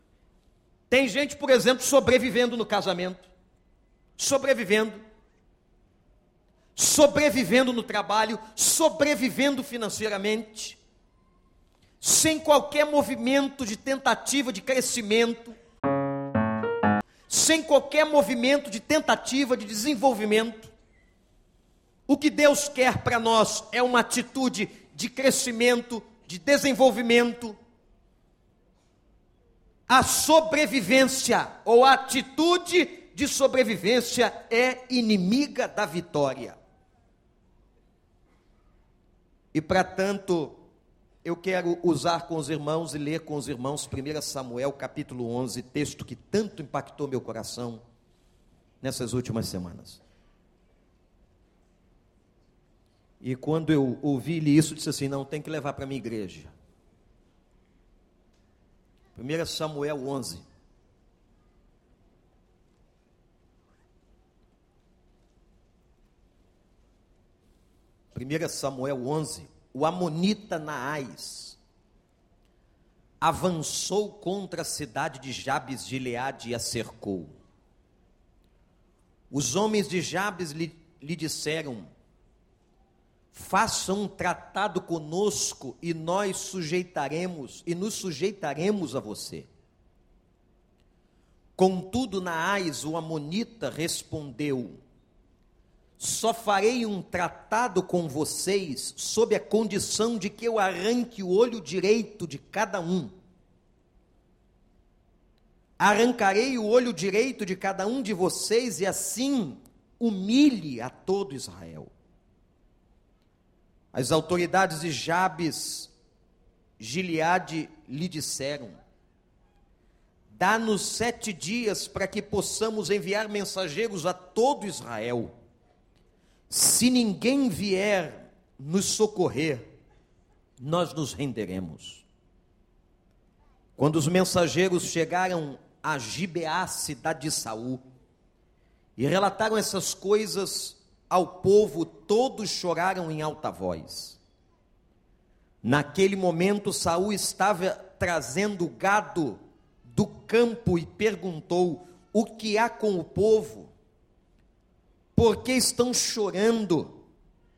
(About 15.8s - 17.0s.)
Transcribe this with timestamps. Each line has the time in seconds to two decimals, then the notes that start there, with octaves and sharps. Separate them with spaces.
15.84 C#3
16.35 A2
16.63 A#4
16.83 G#2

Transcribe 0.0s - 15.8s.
Tem gente, por exemplo, sobrevivendo no casamento, sobrevivendo, sobrevivendo no trabalho, sobrevivendo financeiramente, sem qualquer movimento de tentativa de crescimento,